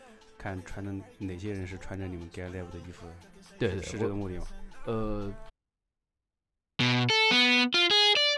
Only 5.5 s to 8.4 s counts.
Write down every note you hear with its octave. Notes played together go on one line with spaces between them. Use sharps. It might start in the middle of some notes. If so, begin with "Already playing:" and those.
B2
A4
B3
F4
G#4
D5